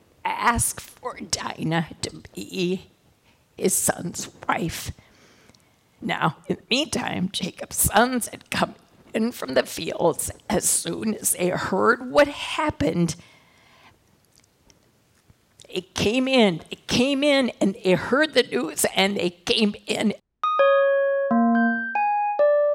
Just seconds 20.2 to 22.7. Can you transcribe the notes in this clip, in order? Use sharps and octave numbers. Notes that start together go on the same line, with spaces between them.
D#6
C#5
A#3
G6
G#5
D5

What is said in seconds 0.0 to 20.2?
ask for Dinah to be his son's wife. Now, in the meantime, Jacob's sons had come in from the fields as soon as they heard what happened. They came in, they came in and they heard the news and they came in,